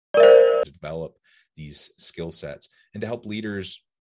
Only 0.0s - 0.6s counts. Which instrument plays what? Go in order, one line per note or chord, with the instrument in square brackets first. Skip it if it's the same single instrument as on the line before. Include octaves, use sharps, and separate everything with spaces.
[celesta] D5
A#4
E5
C5